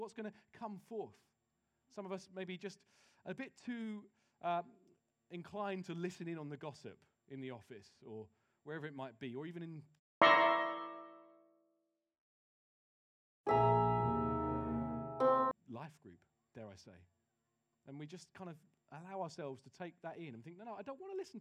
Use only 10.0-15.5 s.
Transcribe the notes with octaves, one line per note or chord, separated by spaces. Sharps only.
E4 D5 E5 A#5 C6 C#6
A#1 G#4 E5 A#5
D#2 C3
C4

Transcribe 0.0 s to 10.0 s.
What's going to come forth? Some of us maybe just a bit too um, inclined to listen in on the gossip in the office or wherever it might be, or even in